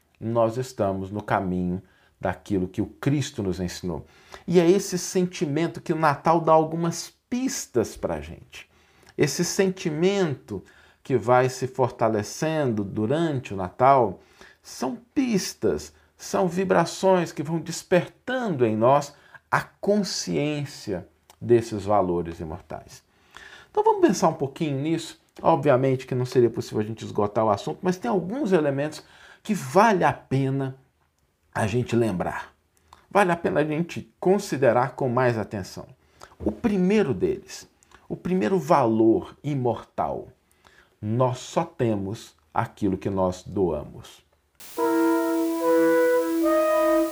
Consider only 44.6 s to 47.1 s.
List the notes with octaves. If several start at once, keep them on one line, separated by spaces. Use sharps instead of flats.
E4 A#4
B4
D#5